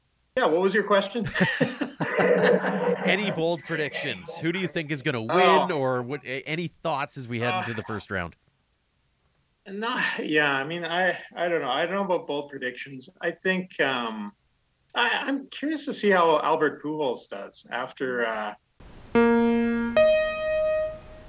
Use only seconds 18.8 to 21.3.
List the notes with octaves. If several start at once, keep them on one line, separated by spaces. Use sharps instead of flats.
A#3
D#5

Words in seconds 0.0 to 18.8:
yeah, what was your question? any bold predictions? Who do you think is going to win, oh. or what? Any thoughts as we head uh, into the first round? Not, yeah. I mean, I I don't know. I don't know about bold predictions. I think um, I, am curious to see how Albert Pujols does after uh,